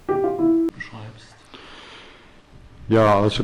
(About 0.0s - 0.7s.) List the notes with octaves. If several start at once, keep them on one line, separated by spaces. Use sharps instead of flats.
G4
F4
E4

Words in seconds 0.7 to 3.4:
beschreibst. Ja, also